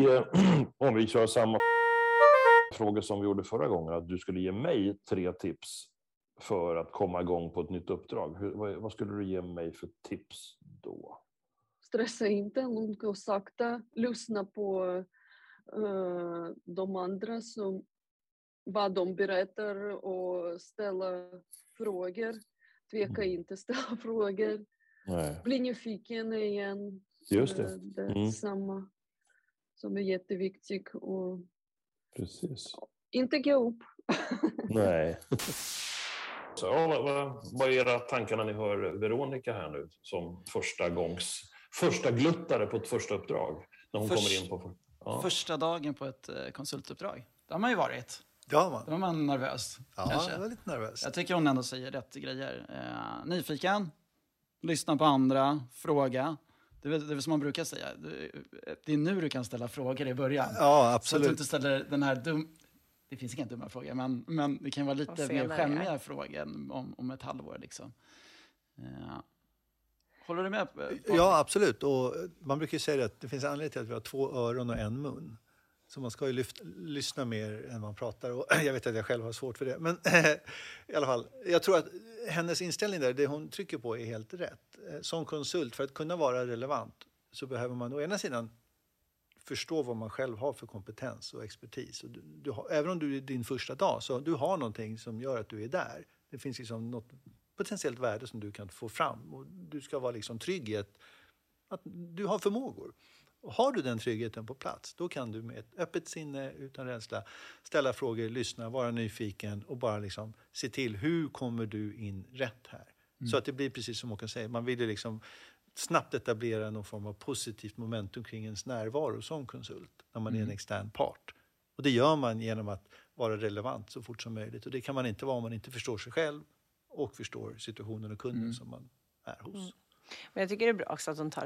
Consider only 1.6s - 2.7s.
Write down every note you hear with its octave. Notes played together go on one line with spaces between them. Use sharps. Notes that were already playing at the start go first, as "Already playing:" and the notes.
Already playing: A#4
D5
C5
A#4